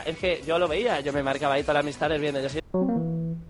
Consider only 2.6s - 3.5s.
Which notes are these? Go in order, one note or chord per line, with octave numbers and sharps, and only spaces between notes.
F#3
C4
A#3
E3